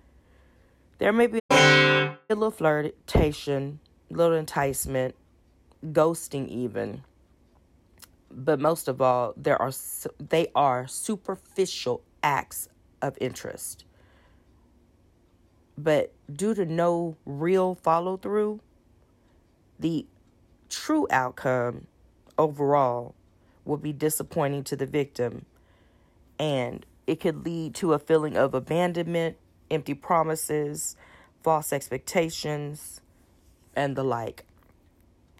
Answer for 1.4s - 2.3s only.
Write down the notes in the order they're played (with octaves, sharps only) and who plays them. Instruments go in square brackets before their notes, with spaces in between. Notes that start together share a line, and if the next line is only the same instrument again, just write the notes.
[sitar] D3 G3 C4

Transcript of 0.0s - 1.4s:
There may be